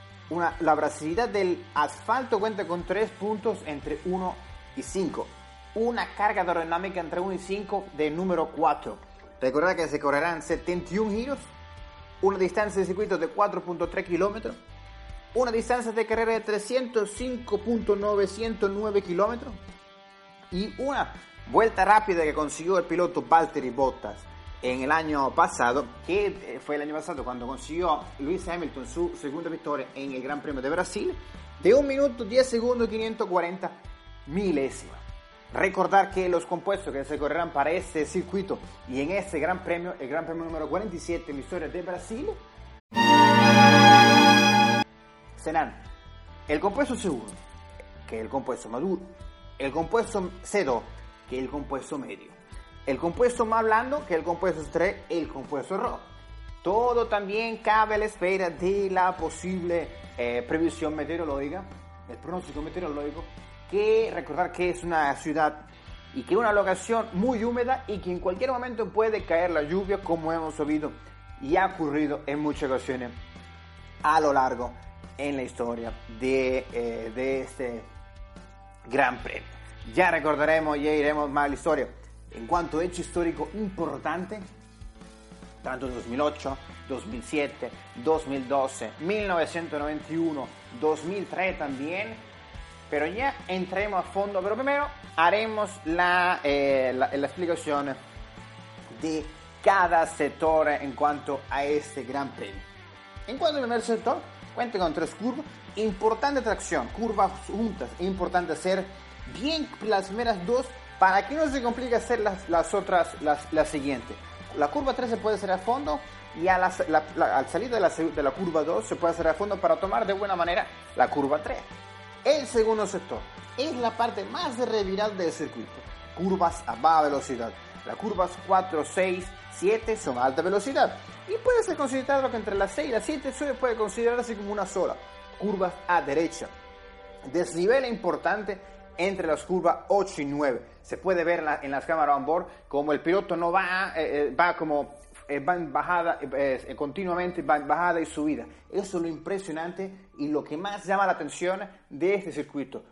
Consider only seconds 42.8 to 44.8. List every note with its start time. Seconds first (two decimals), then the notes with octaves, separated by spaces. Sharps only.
42.97 A#2 G#3 D4 A#5
43.41 G#5